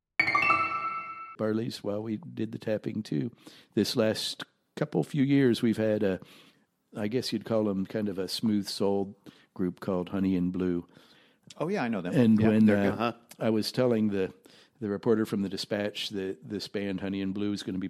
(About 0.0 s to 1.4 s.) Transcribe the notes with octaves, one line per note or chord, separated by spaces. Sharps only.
C#7
C7
D6
E7
E6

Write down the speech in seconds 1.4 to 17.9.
Barley's while we did the tapping too. This last couple few years, we've had a, I guess you'd call them kind of a smooth souled group called Honey and Blue. Oh yeah, I know them. And Yeah, when uh. I was telling the the reporter from the Dispatch that this band Honey and Blue is going to be